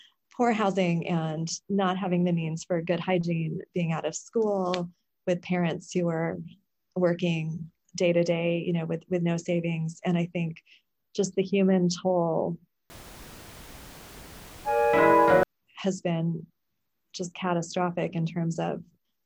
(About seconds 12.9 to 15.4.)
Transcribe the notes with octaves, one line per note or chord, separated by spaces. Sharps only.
A#4 D5 G#5
G#3 E4
F#3 A#3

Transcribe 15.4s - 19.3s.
has been just catastrophic in terms of